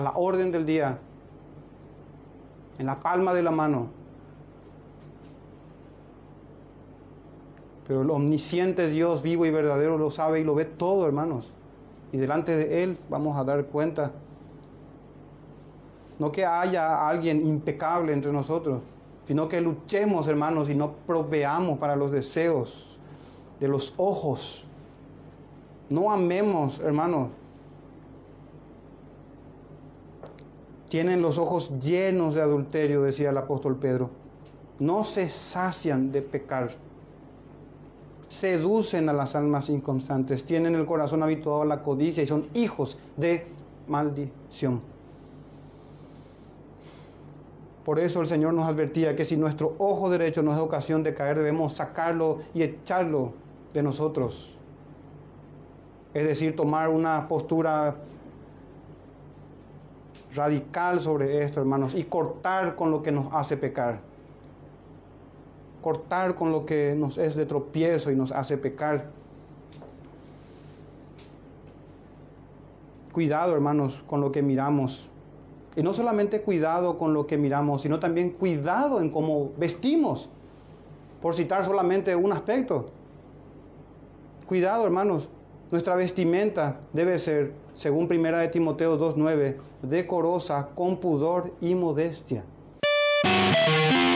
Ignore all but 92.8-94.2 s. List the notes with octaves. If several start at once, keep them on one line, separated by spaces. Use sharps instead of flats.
D5
G2 F#4
D#2 E5
D#3
C4 F4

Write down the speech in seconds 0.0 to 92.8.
la orden del día, en la palma de la mano. Pero el omnisciente Dios vivo y verdadero lo sabe y lo ve todo, hermanos. Y delante de Él vamos a dar cuenta. No que haya alguien impecable entre nosotros, sino que luchemos, hermanos, y no proveamos para los deseos de los ojos. No amemos, hermanos. Tienen los ojos llenos de adulterio, decía el apóstol Pedro. No se sacian de pecar seducen a las almas inconstantes, tienen el corazón habituado a la codicia y son hijos de maldición. Por eso el Señor nos advertía que si nuestro ojo derecho nos da ocasión de caer, debemos sacarlo y echarlo de nosotros. Es decir, tomar una postura radical sobre esto, hermanos, y cortar con lo que nos hace pecar cortar con lo que nos es de tropiezo y nos hace pecar. Cuidado, hermanos, con lo que miramos. Y no solamente cuidado con lo que miramos, sino también cuidado en cómo vestimos, por citar solamente un aspecto. Cuidado, hermanos, nuestra vestimenta debe ser, según 1 de Timoteo 2.9, decorosa, con pudor y modestia.